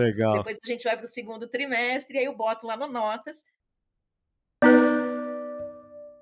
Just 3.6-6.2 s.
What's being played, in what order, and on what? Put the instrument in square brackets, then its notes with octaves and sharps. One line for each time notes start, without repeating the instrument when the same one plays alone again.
[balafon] B3 D#4 B4 [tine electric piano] D5